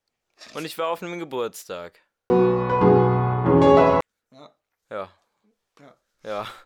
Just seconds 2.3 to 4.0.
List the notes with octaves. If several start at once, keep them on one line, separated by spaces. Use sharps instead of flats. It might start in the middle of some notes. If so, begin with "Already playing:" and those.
Already playing: B1 B2 B3 F#4 B4
B4
B1 B2 B3 G#4
E2 E3 C#4 G#4
G#4 C#5
B4 E5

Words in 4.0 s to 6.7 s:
Ja. Ja. Ja. Ja.